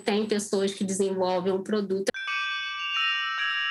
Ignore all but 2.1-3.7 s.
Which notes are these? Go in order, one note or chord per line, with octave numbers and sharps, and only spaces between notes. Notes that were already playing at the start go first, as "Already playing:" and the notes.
G6 D7
D6 G6 C#7 D#7 E7 F#7
F7
E6 A#6 D7 D#7 F7
E6 G#6 D7